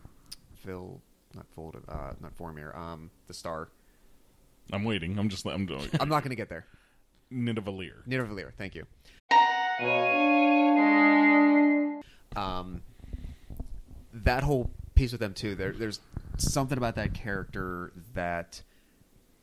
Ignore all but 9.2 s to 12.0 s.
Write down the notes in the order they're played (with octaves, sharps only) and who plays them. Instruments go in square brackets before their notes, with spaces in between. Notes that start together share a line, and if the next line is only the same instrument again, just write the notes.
[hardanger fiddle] F#5 [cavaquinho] A#5
[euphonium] B2 [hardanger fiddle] C#5 F5 [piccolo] D#7
[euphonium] D4
[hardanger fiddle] G#3 D#5 [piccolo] C7